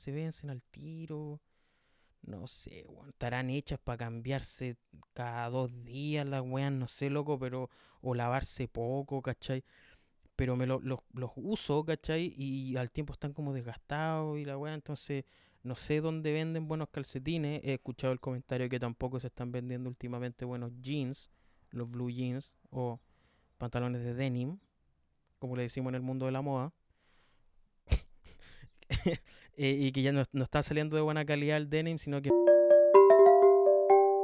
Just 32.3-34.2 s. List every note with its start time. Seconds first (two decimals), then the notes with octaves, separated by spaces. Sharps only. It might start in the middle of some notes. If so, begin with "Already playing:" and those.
Already playing: F4 D5
32.47 D5
32.70 D5
32.94 G4 B5
33.10 E5
33.19 G4
33.26 F5
33.42 G4
33.66 D5
33.90 G4 G5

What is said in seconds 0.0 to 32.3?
Se vencen al tiro. No sé, weón. Estarán hechas para cambiarse cada dos días las weas, no sé, loco, pero. O lavarse poco, ¿cachai? Pero me los uso, ¿cachai? Y al tiempo están como desgastados y la weá, entonces no sé dónde venden buenos calcetines. He escuchado el comentario que tampoco se están vendiendo últimamente buenos jeans, los blue jeans o pantalones de denim, como le decimos en el mundo de la moda. Eh, y que ya no, no, está saliendo de buena calidad el denim, sino que